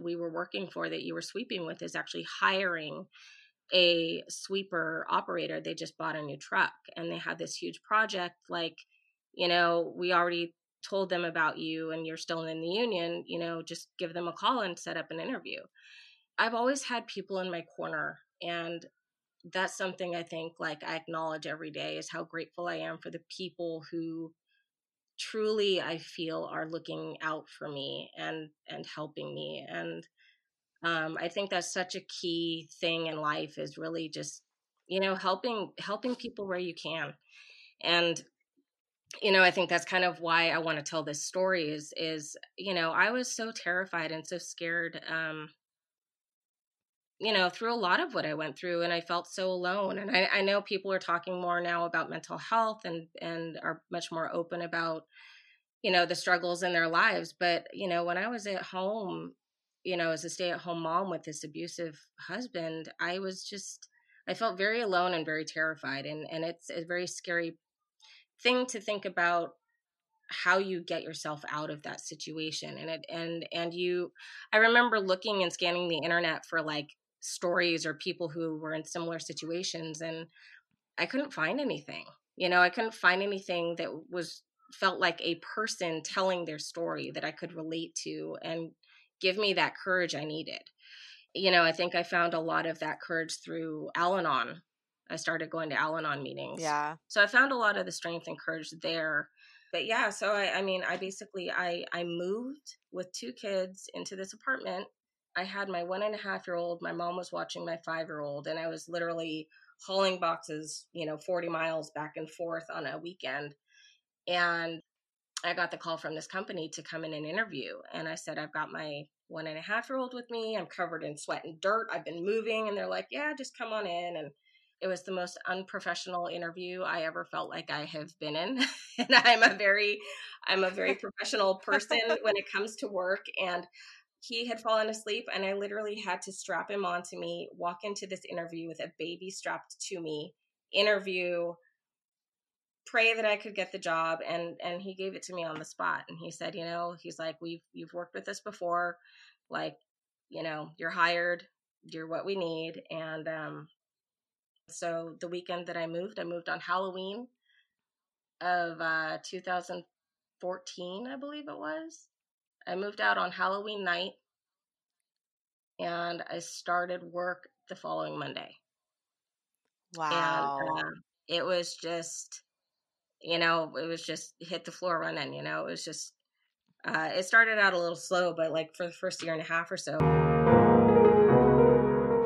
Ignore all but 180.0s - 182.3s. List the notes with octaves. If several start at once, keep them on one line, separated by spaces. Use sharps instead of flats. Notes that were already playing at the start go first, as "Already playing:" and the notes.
Already playing: D#2 C#3 F#3 A#3
G#2 F3 A#3 B4
G#4
A#4
G#4
C#2 B2 G#3 B3 F#4
B4
A#4
G#4
A#4